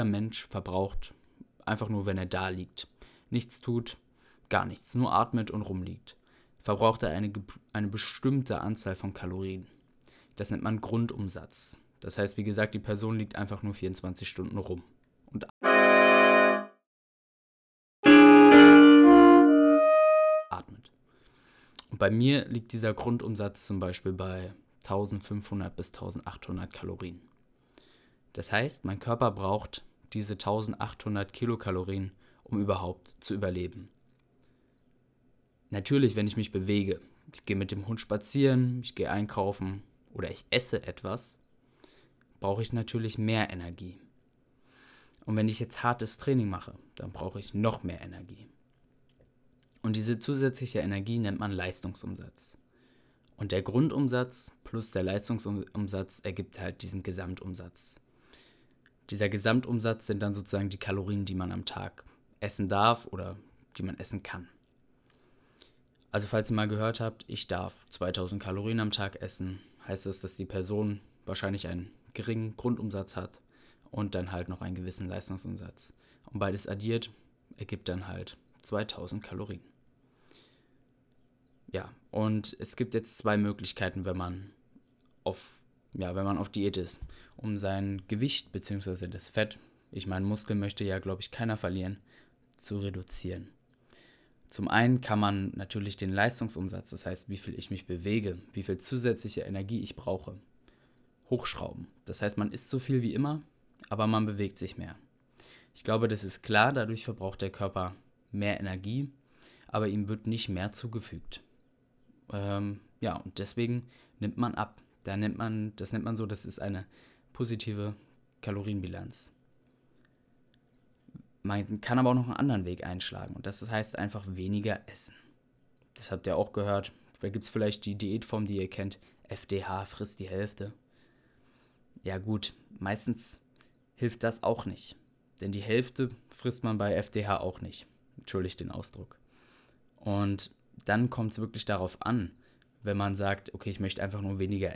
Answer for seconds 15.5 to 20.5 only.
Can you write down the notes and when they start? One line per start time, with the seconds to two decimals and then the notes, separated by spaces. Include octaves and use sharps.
15.64 G#3 C4 E4 F#4 D5 D#5
18.06 D4 E4 G#4 C#5
18.51 D4 A#4 D5
19.03 F4
19.47 D#5